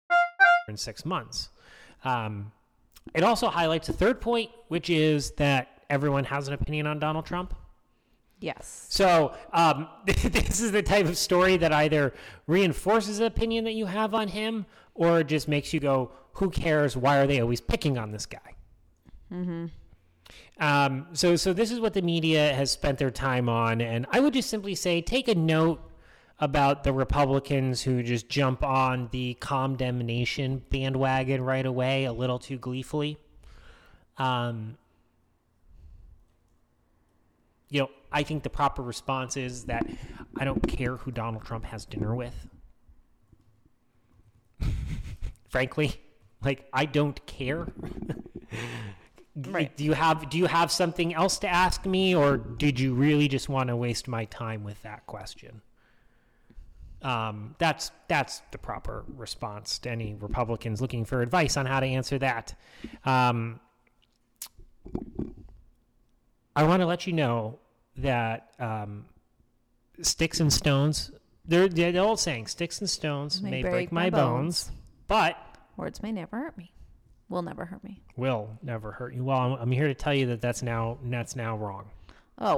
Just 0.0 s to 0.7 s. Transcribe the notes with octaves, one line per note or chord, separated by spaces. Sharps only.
F5
G5
F5